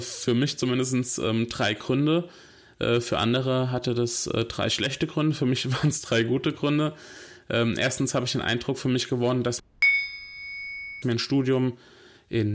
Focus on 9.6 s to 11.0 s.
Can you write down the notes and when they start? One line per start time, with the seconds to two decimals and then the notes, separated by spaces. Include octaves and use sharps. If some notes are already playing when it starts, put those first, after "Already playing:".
9.82 C#7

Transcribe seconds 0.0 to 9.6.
für mich zumindest ähm, drei Gründe. Äh, für andere hatte das äh, drei schlechte Gründe. Für mich waren es drei gute Gründe. Ähm, erstens habe ich den Eindruck für mich gewonnen, dass